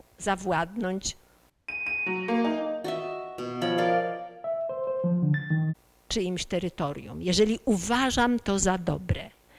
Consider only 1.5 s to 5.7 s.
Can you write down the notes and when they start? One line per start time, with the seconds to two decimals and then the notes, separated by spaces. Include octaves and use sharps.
1.68 D#7
1.87 D#7
2.06 F#3
2.28 A#3
2.44 D#4
2.84 F#4 D#5 E5
3.38 B2
3.61 F3 C#5 B5
3.78 A#4 D5 D#5 F5
4.44 E5
4.69 C5
4.87 C5
5.04 F3
5.22 D3
5.34 A6
5.50 D#3